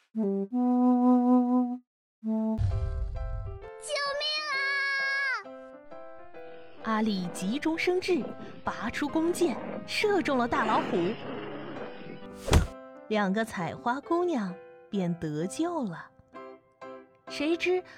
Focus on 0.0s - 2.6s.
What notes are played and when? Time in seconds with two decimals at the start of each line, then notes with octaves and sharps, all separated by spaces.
0.15 A3
0.23 G3
0.51 B3
2.23 A3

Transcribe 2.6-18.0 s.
救命啊！阿里急中生智，拔出弓箭，射中了大老虎。两个采花姑娘便得救了。谁知